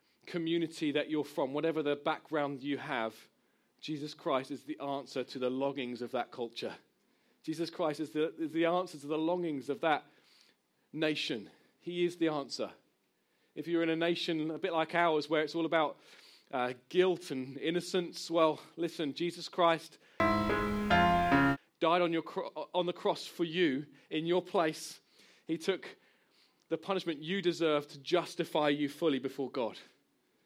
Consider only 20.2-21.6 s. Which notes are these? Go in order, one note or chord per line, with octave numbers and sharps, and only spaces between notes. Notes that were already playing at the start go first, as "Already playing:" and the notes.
Already playing: G#2 E4
G#3
F2 F4
C#3